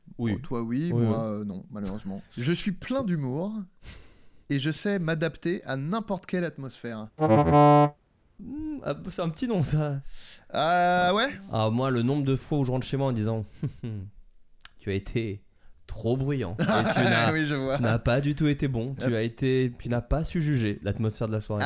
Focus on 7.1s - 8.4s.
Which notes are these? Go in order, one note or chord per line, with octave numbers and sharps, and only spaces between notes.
D#3
A2
D3
E2
D3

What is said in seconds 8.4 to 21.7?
Hmm, ah, c'est un petit nom, ça. Ah ouais Ah, moi, le nombre de fois où je rentre chez moi en disant Tu as été trop bruyant. Et tu n'as Oui, je vois. tu n'as pas du tout été bon. Tu as été, tu n'as pas su juger l'atmosphère de la soirée.